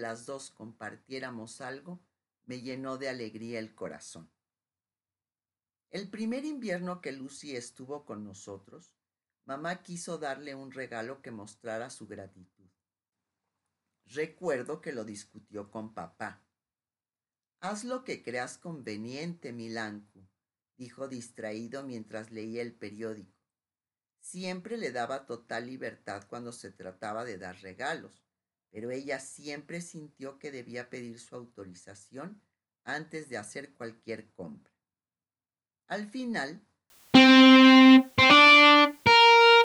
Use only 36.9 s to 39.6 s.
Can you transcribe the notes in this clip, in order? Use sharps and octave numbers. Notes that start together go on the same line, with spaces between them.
C4
C4
D4
A#4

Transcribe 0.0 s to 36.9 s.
las dos compartiéramos algo me llenó de alegría el corazón. El primer invierno que Lucy estuvo con nosotros, mamá quiso darle un regalo que mostrara su gratitud. Recuerdo que lo discutió con papá. Haz lo que creas conveniente, Milancu, dijo distraído mientras leía el periódico. Siempre le daba total libertad cuando se trataba de dar regalos, pero ella siempre sintió que debía pedir su autorización antes de hacer cualquier compra. Al final,